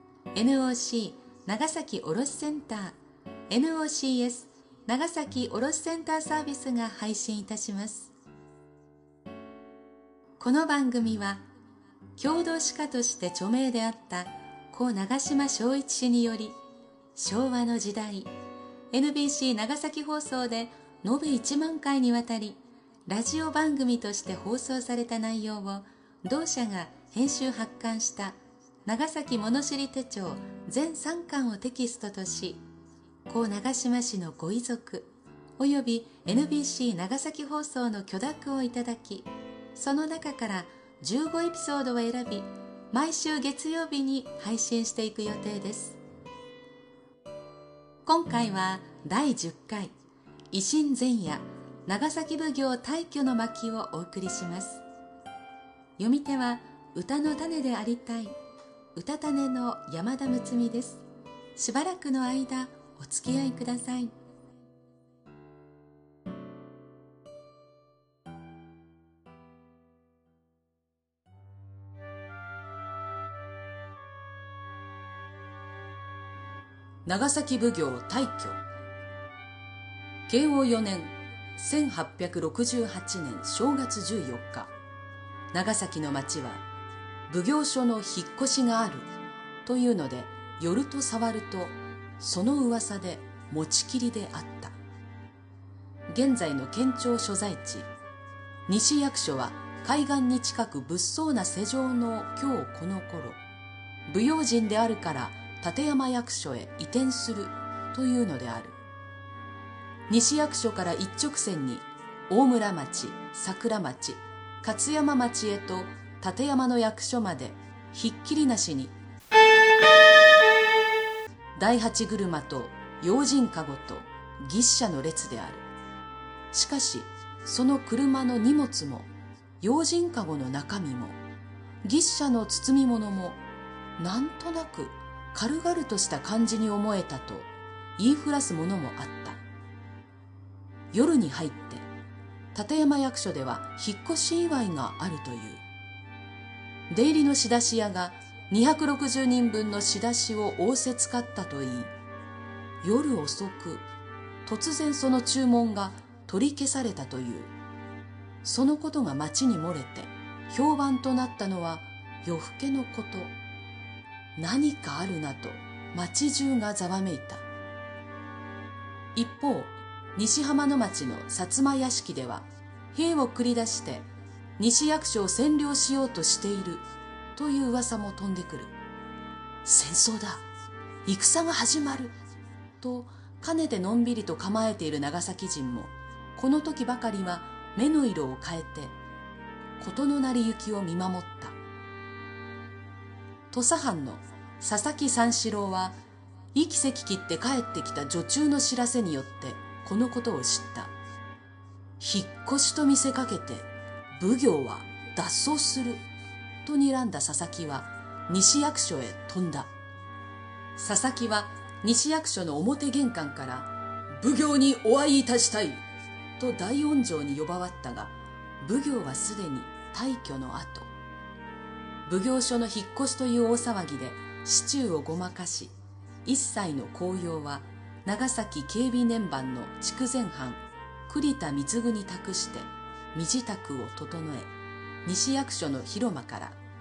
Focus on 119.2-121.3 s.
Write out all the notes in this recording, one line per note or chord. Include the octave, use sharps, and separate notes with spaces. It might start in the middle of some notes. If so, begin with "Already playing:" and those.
A4 A5
D#5 A6
A4